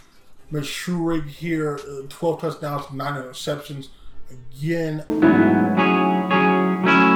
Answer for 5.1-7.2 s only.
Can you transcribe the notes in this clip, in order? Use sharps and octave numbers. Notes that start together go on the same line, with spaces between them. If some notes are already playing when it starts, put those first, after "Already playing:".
Already playing: A3 D#4
G#2 F#3 B3 E4
F#3 C#4 G#4 C#5
F#3 C#4 G#4 C#5
F#3 A3 C#4 E4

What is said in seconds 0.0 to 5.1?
Mitch Schurig here, uh, 12 touchdowns, nine interceptions. Again,